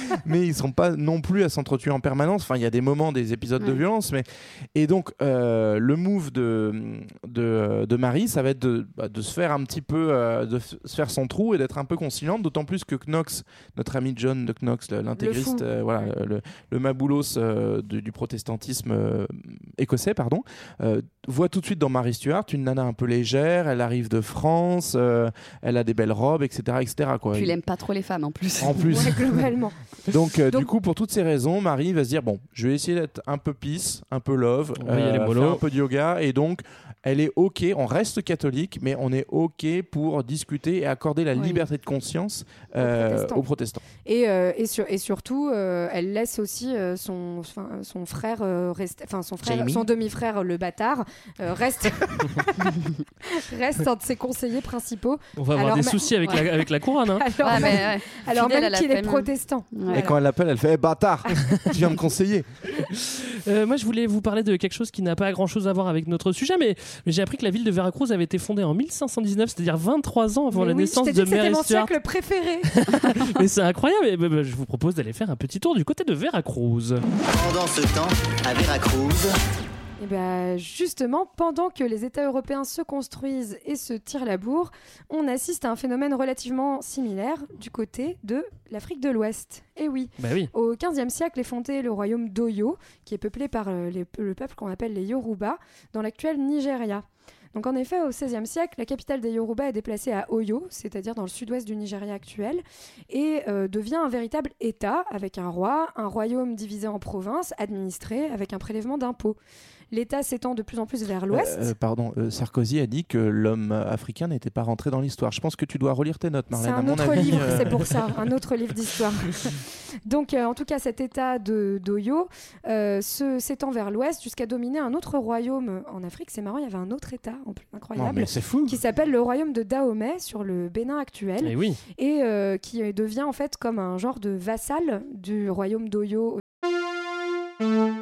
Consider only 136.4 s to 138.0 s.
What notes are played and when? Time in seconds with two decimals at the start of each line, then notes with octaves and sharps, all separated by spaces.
136.63 F4 F5
137.60 A3 A4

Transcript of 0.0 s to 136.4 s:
mais ils sont pas non plus à s'entretuer en permanence. Enfin, il y a des moments, des épisodes de violence, mais et donc euh, le move de, de de Marie, ça va être de, bah, de se faire un petit peu, euh, de se faire son trou et d'être un peu conciliante. D'autant plus que Knox, notre ami John de Knox, l'intégriste, euh, voilà, le, le maboulos euh, du, du protestantisme euh, écossais, pardon, euh, voit tout de suite dans Marie Stuart une nana un peu légère. Elle arrive de France, euh, elle a des belles robes, etc., etc. Quoi. Puis il aime pas trop les femmes, en plus. En plus. Ouais, globalement. Donc, euh, Donc- du coup, pour toutes ces raisons, Marie va se dire bon, je vais essayer d'être un peu peace, un peu love, faire un peu de yoga, et donc elle est ok. On reste catholique, mais on est ok pour discuter et accorder la Oui. liberté de conscience euh, protestants. aux protestants. Et, euh, et, sur- et surtout, euh, elle laisse aussi euh, son, son frère euh, rester, enfin son frère, son demi-frère, le bâtard, euh, reste, reste un de ses conseillers principaux. On va avoir Alors, des soucis avec, la, avec la couronne. hein. Alors Ouais, même, mais, ouais. alors même qu'il est protestant. Ouais. Et quand elle l'appelle, elle fait Eh, bâtard, tu viens me conseiller. Euh, moi, je voulais vous parler de quelque chose qui n'a pas grand-chose à voir avec notre sujet, mais, mais j'ai appris que la ville de Veracruz avait été fondée en 1519, c'est-à-dire 23 ans avant Mais la oui, naissance je dit de que c'était Mary mon Stuart. siècle préféré. mais c'est incroyable. Et, bah, bah, je vous propose d'aller faire un petit tour du côté de Veracruz. Pendant ce temps, à Veracruz, Et ben justement, pendant que les États européens se construisent et se tirent la bourre, on assiste à un phénomène relativement similaire du côté de l'Afrique de l'Ouest. Et oui. Bah oui. Au XVe siècle est fondé le royaume d'Oyo, qui est peuplé par euh, les- le peuple qu'on appelle les Yoruba, dans l'actuel Nigeria. Donc en effet, au XVIe siècle, la capitale des Yoruba est déplacée à Oyo, c'est-à-dire dans le sud-ouest du Nigeria actuel, et euh, devient un véritable État avec un roi, un royaume divisé en provinces, administré avec un prélèvement d'impôts. L'État s'étend de plus en plus vers l'ouest. Euh, euh, pardon, euh, Sarkozy a dit que l'homme africain n'était pas rentré dans l'histoire. Je pense que tu dois relire tes notes, C'est Marlène. à un mon autre avis, livre, euh, c'est pour ça, un autre livre d'histoire. Donc, euh, en tout cas, cet état de d'Oyo euh, se- s'étend vers l'ouest jusqu'à dominer un autre royaume en Afrique. C'est marrant, il y avait un autre état en plus Non, incroyable c'est fou. qui s'appelle le royaume de Dahomey sur le Bénin actuel Et oui. et euh, qui devient en fait comme un genre de vassal du royaume d'Oyo au